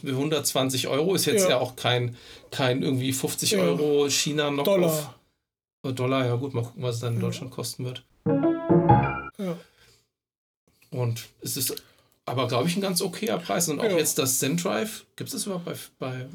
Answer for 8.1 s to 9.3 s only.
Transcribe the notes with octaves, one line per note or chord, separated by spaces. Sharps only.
D#3 C#4
E4
A1 D#3 F3
C#2 G#5
E6 F6 D7